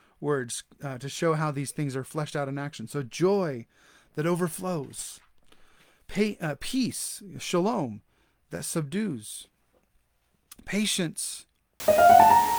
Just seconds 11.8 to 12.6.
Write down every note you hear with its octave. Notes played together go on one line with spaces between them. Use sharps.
D#5
F5
F#5
A5
A#5